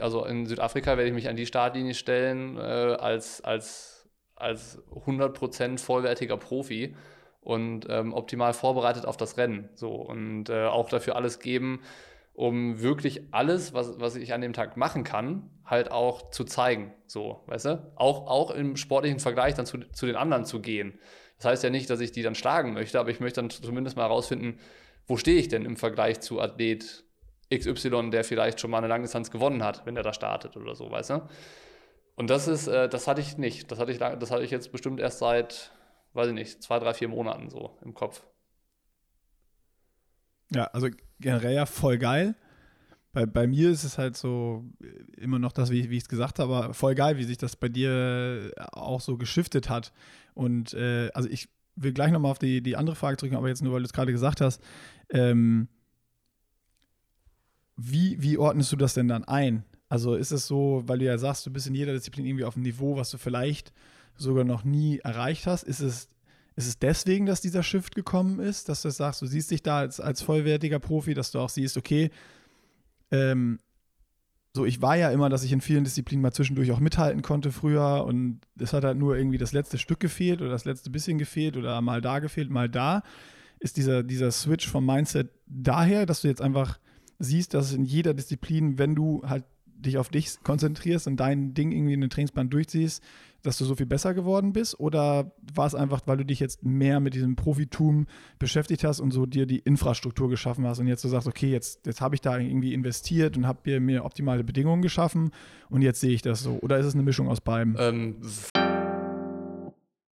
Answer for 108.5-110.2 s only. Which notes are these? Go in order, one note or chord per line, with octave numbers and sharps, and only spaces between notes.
F2 G3 G5